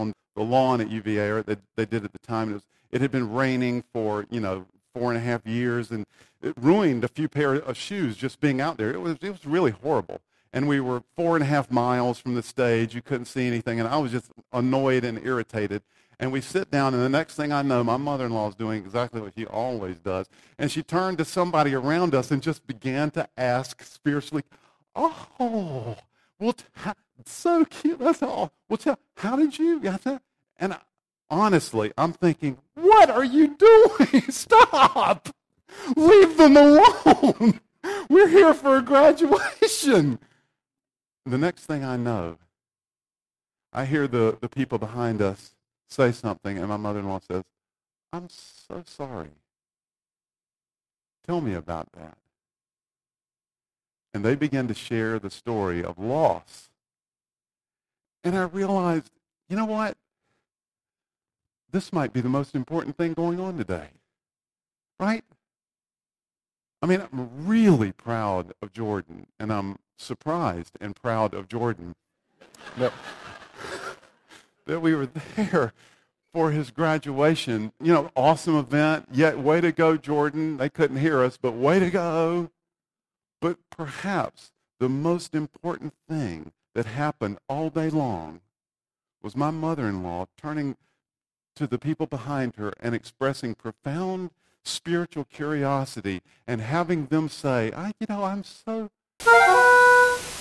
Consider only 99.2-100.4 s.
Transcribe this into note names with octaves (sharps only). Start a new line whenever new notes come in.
A#4
F5
G5
F#4
B4